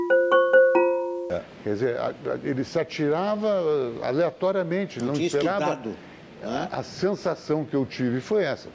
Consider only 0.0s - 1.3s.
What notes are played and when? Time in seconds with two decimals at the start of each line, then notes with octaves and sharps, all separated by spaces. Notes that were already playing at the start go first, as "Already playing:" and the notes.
Already playing: F4
0.10 C5
0.32 C5 C#6
0.53 C5
0.75 F4 A#5